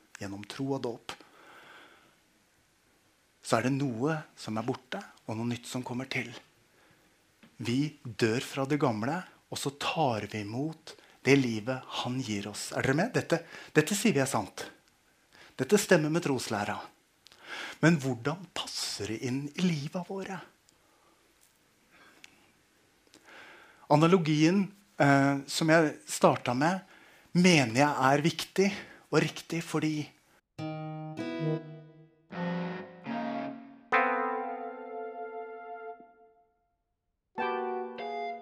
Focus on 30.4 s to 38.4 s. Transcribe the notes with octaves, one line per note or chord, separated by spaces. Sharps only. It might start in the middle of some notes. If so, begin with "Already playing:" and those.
D#3
B3 E4 F#4
D#3
G2 F3 F#4
C#3 A#3 D#4
B3 C4 A4 F5
A#3 F#4 G4 B4 G5 A5
G#4 F5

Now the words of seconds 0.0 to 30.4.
gjennom tro og dåp, så er det noe som er borte, og noe nytt som kommer til. Vi dør fra det gamle, og så tar vi imot det livet han gir oss. Er dere med? Dette, dette sier vi er sant. Dette stemmer med troslæra. Men hvordan passer det inn i livet våre? Analogien eh, som jeg starta med, mener jeg er viktig og riktig fordi